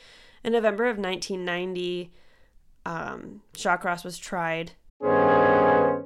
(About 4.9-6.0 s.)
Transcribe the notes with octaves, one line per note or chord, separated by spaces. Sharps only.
G2 D#3 B3 C#4 G#4 C5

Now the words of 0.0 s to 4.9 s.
In November of 1990, um, Shawcross was tried